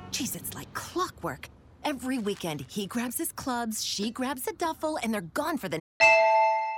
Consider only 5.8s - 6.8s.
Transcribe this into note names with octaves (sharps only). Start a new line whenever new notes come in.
E5 A5 C7 E7